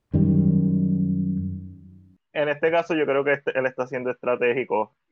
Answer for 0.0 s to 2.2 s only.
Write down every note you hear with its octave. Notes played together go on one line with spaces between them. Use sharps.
F#2 D#3 G3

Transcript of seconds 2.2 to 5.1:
En este caso, yo creo que este, él está siendo estratégico.